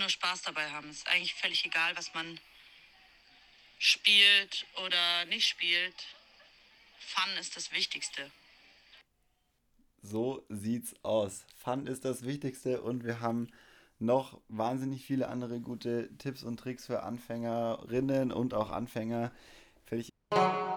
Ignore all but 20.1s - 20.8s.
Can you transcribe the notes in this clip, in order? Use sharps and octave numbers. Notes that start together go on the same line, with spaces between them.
G#3
F#3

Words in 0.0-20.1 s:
nur Spaß dabei haben. Es ist eigentlich völlig egal, was man spielt oder nicht spielt. Fun ist das Wichtigste. So sieht's aus. Fun ist das Wichtigste und wir haben noch wahnsinnig viele andere gute Tipps und Tricks für Anfängerinnen und auch Anfänger. Völlig